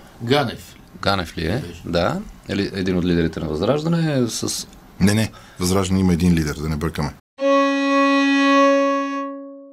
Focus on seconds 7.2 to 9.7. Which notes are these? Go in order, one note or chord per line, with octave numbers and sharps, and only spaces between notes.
C#4 C#5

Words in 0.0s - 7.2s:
Ганев. Ганев ли е? Да, един от лидерите на Възраждане е с... Не, не. Възраждане има един лидер, да не бъркаме.